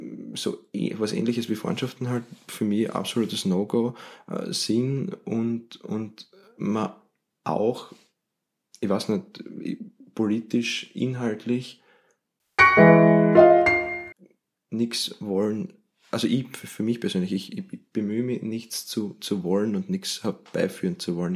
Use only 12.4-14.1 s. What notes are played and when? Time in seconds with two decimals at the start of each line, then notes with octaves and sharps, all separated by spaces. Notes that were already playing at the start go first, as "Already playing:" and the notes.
12.59 C#6 F#6 A#6 C#7 D7
12.77 E3 G#3
13.35 F4 D#5 F5
13.66 C7